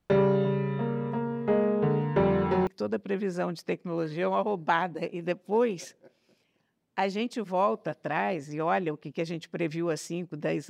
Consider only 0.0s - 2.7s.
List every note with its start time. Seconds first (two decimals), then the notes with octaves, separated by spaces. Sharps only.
0.10 C#3 G3
0.44 C#3
0.79 A#3
1.13 A#3
1.48 G#3 A#3
1.82 D3
2.16 F2 G3
2.51 F#3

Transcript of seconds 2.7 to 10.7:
que toda previsão de tecnologia é uma roubada. E depois a gente volta atrás e olha o que, que a gente previu há 5, 10